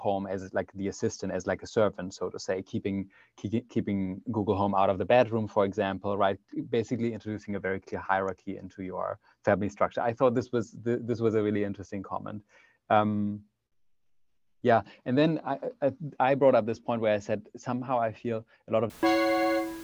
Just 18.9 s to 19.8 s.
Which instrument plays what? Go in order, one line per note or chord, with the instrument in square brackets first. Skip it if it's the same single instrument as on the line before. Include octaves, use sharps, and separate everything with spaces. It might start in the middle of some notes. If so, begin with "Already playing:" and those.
[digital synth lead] E4 [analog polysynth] C#5 F#5 C7